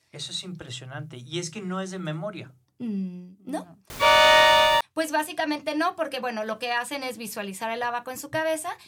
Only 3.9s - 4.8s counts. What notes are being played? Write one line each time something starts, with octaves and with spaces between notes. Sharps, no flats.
D5 D#5 F#5 A#5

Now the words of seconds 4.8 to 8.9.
Pues básicamente no, porque bueno, lo que hacen es visualizar el abaco en su cabeza